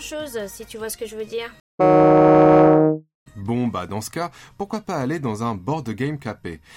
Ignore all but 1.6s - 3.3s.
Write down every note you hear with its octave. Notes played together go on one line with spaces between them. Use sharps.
D#3 F#3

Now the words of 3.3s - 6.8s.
Bon, bah dans ce cas, pourquoi pas aller dans un board game café